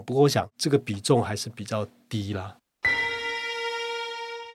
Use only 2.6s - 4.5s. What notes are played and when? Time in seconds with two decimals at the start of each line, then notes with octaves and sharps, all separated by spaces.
2.85 A#4 B6